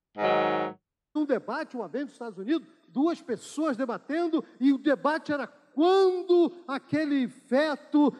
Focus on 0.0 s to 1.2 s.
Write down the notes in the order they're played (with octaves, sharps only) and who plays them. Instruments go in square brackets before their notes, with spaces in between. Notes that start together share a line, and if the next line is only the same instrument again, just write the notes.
[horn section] G#2 D#3 F#3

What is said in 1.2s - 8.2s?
um debate uma vez nos Estados Unidos, duas pessoas debatendo, e o debate era quando aquele feto